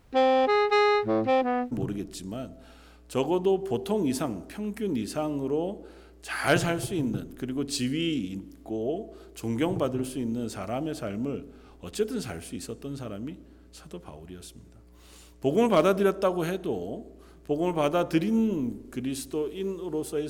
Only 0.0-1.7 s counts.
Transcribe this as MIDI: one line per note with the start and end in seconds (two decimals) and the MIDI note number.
0.15 0.47 60
0.47 0.66 68
0.71 1.00 68
1.05 1.21 45
1.27 1.42 60
1.43 1.64 59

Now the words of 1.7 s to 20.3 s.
모르겠지만 적어도 보통 이상, 평균 이상으로 잘살수 있는 그리고 지위 있고 존경받을 수 있는 사람의 삶을 어쨌든 살수 있었던 사람이 사도 바울이었습니다. 복음을 받아들였다고 해도 복음을 받아들인 그리스도인으로서의